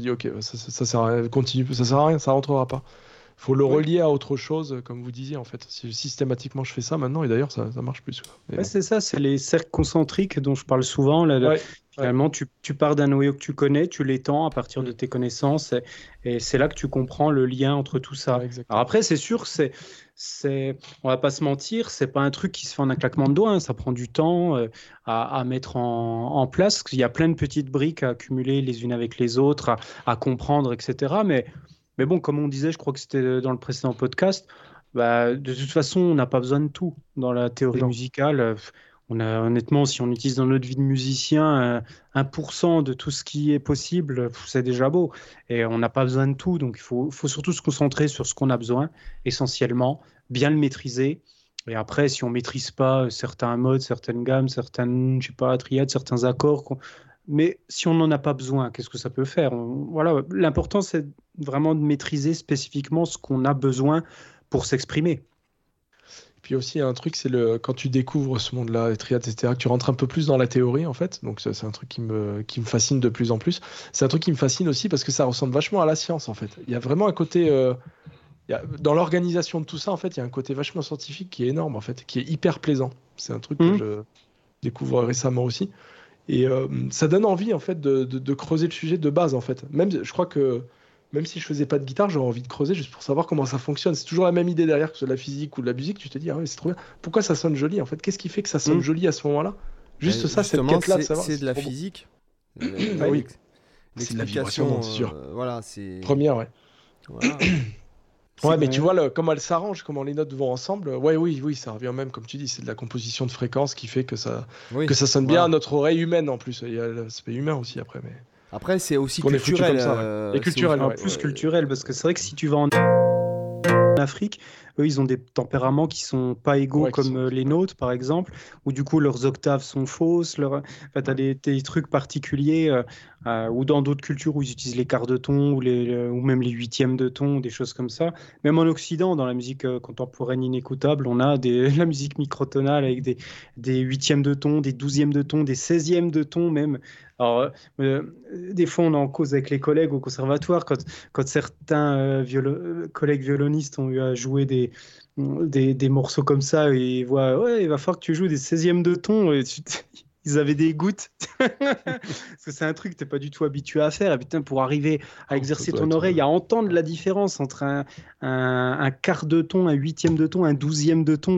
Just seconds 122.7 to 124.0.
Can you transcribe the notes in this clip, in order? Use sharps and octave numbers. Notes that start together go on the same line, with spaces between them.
A#2 F3 A#3
A#2 F3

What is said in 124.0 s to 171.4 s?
Afrique, eux, ils ont des tempéraments qui sont pas égaux comme euh, les nôtres, par exemple, où du coup leurs octaves sont fausses. Leur... Enfin, tu as des, des, trucs particuliers, euh, euh, ou dans d'autres cultures où ils utilisent les quarts de ton, ou, les, ou même les huitièmes de ton, des choses comme ça. Même en Occident, dans la musique contemporaine inécoutable, on a des, la musique microtonale avec des, des huitièmes de ton, des douzièmes de ton, des seizièmes de ton même. Alors, des fois, on est en cause avec les collègues au conservatoire quand, quand certains collègues violonistes ont eu à jouer des, des, morceaux comme ça et ils voient, ouais, il va falloir que tu joues des 16e de ton. Et ils avaient des gouttes. Parce que c'est un truc que tu n'es pas du tout habitué à faire. Et putain, pour arriver à exercer ton oreille, à entendre la différence entre un, un, quart de ton, un huitième de ton, un douzième de ton.